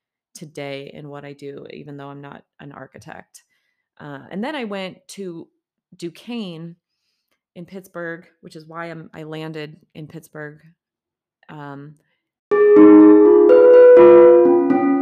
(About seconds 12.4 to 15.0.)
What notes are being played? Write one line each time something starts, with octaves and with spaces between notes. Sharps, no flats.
G#4
D#4
G#4
F4
B4
B4
F4
F4
C#4
C#4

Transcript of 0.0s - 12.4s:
today in what I do, even though I'm not an architect. Uh, and then I went to Duquesne in Pittsburgh, which is why I'm, I landed in Pittsburgh. Um,